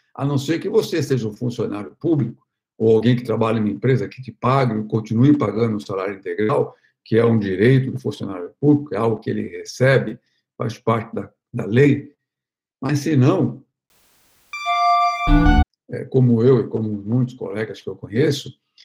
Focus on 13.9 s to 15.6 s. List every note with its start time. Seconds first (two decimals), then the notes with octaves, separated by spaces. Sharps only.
14.53 D6
14.65 F5
15.27 D1 E3 D4
15.46 D2 F#5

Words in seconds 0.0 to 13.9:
A não ser que você seja um funcionário público ou alguém que trabalha em uma empresa que te pague continue pagando o salário integral, que é um direito do funcionário público, é algo que ele recebe, faz parte da, da lei. Mas se não,